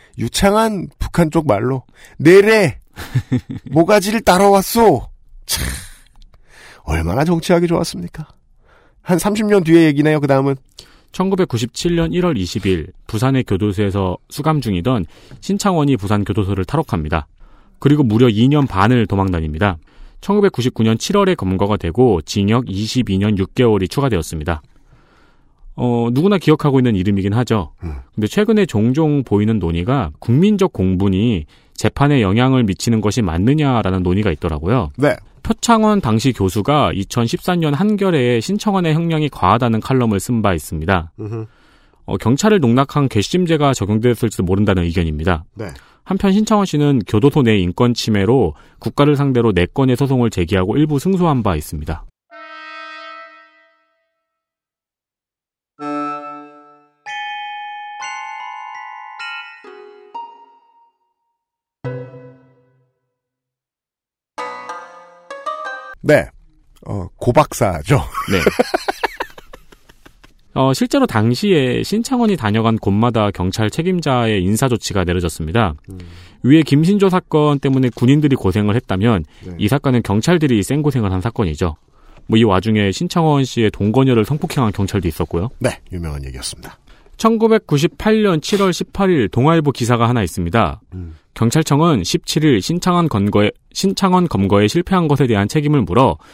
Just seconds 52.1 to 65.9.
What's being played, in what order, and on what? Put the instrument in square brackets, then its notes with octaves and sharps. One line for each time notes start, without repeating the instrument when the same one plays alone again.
[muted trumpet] D#4 [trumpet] E5
[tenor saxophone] D3 [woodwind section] D4 [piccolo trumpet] E6
[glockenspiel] G#5 A6 B6 C#7 D#7 G7
A5 C6 F#6 C7 C#7 F7
B5
B6
F6 A#6 C#7 D#7 E7 F#7
[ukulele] F#4 G#4
A#5
[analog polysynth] C3 [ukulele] B4 C#5 E5
[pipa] B2 F#3 B3
F3
C#5
D5 D#5
C5 G5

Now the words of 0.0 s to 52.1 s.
유창한 북한 쪽 말로 내래 모가지를 따라왔소. 참 얼마나 정치하기 좋았습니까? 한 30년 뒤의 얘기네요. 그 다음은 1997년 1월 20일 부산의 교도소에서 수감 중이던 신창원이 부산 교도소를 탈옥합니다. 그리고 무려 2년 반을 도망다닙니다. 1999년 7월에 검거가 되고 징역 22년 6개월이 추가되었습니다. 어, 누구나 기억하고 있는 이름이긴 하죠. 음. 근데 최근에 종종 보이는 논의가 국민적 공분이 재판에 영향을 미치는 것이 맞느냐라는 논의가 있더라고요. 네. 표창원 당시 교수가 2014년 한겨레에 신청원의 형량이 과하다는 칼럼을 쓴 바 있습니다. 어, 경찰을 농락한 괘씸죄가 적용됐을지도 모른다는 의견입니다. 네. 한편 신창원 씨는 교도소 내 인권 침해로 국가를 상대로 4건의 소송을 제기하고 일부 승소한 바 있습니다.